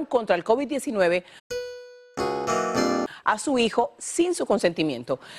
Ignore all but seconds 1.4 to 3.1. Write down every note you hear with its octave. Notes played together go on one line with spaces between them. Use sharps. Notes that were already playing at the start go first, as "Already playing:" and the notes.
B4
C#2 F#4 G#4
E3 F#3 A#3 D#4
A#1 F2 G3 D5 C6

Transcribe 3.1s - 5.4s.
a su hijo sin su consentimiento.